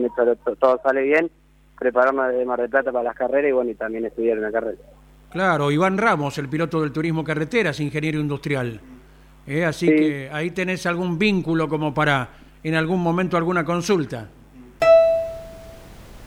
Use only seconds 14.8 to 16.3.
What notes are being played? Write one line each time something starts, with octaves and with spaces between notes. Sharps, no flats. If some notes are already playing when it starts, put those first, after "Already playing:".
E5